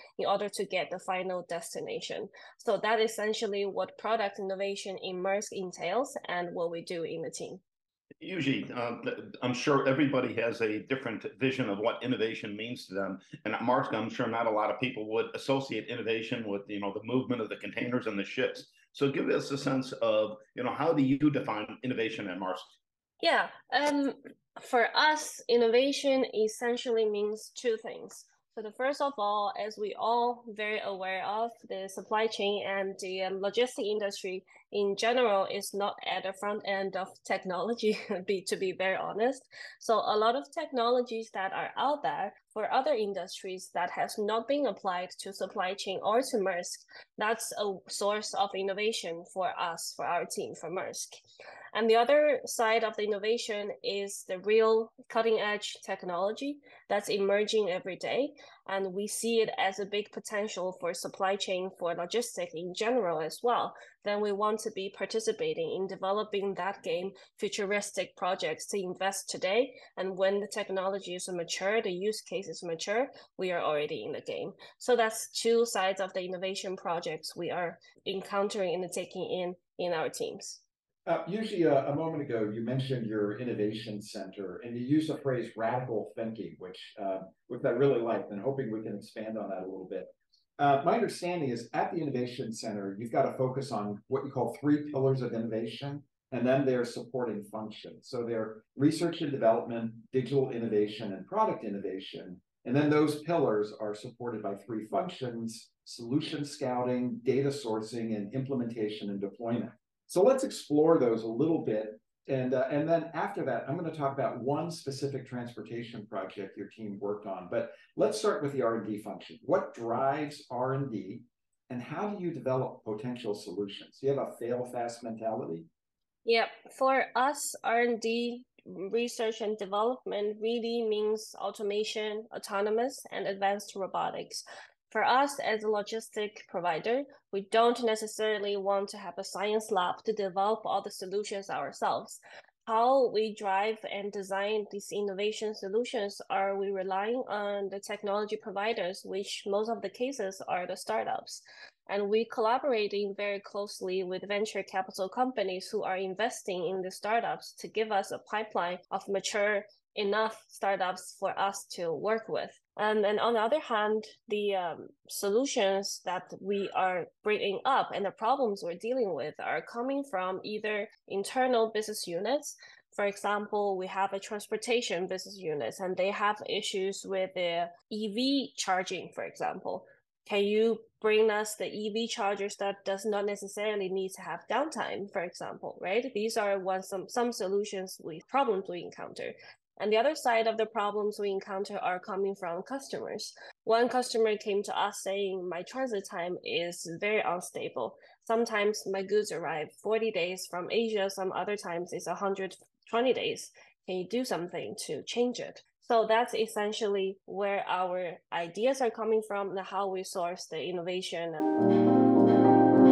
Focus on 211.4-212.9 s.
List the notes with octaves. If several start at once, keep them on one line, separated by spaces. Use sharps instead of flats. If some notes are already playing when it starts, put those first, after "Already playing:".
Already playing: D#4 G4
A#2 G3
C4 F4
A#2 G3 A#3 D#4
C4 F4
D#4 G4
C3 G3 C4 F4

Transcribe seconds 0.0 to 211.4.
in order to get the final destination. So that essentially what product innovation in Maersk entails and what we do in the team. Yujie, uh, I'm sure everybody has a different vision of what innovation means to them. And at Maersk, I'm sure not a lot of people would associate innovation with, you know, the movement of the containers and the ships. So give us a sense of, you know, how do you define innovation at Maersk? Yeah, um, for us, innovation essentially means two things. So the first of all, as we all very aware of, the supply chain and the um, logistic industry in general is not at the front end of technology, be to be very honest. So a lot of technologies that are out there for other industries that has not been applied to supply chain or to Maersk, that's a source of innovation for us, for our team, for Maersk. And the other side of the innovation is the real cutting edge technology that's emerging every day. And we see it as a big potential for supply chain, for logistics in general as well. Then we want to be participating in developing that game futuristic projects to invest today. And when the technology is mature, the use case is mature, we are already in the game. So that's two sides of the innovation projects we are encountering and taking in in our teams. Uh, Yujie uh, a moment ago, you mentioned your innovation center, and you used the phrase radical thinking, which uh, which I really liked, and hoping we can expand on that a little bit. Uh, my understanding is at the innovation center, you've got to focus on what you call three pillars of innovation, and then their supporting functions. So they're research and development, digital innovation, and product innovation. And then those pillars are supported by three functions solution scouting, data sourcing, and implementation and deployment. So let's explore those a little bit. And uh, and then after that, I'm going to talk about one specific transportation project your team worked on. But let's start with the R&D function. What drives R&D, and how do you develop potential solutions? Do you have a fail-fast mentality? Yeah, for us, R&D research and development really means automation, autonomous, and advanced robotics. For us as a logistic provider, we don't necessarily want to have a science lab to develop all the solutions ourselves. How we drive and design these innovation solutions are we relying on the technology providers, which most of the cases are the startups. And we collaborating very closely with venture capital companies who are investing in the startups to give us a pipeline of mature enough startups for us to work with. Um, and on the other hand, the um, solutions that we are bringing up and the problems we're dealing with are coming from either internal business units. For example, we have a transportation business unit and they have issues with the EV charging, for example. Can you bring us the EV chargers that does not necessarily need to have downtime, for example, right? These are one some some solutions we problems we encounter. And the other side of the problems we encounter are coming from customers. One customer came to us saying, My transit time is very unstable. Sometimes my goods arrive 40 days from Asia, some other times it's 120 days. Can you do something to change it? So that's essentially where our ideas are coming from and how we source the innovation